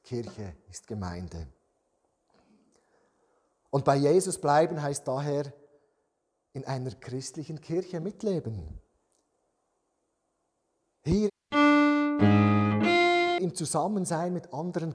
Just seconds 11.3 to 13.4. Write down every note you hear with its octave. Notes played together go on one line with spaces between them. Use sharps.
D4
G#2
F4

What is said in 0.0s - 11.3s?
Kirche, ist Gemeinde. Und bei Jesus bleiben heißt daher in einer christlichen Kirche mitleben. Hier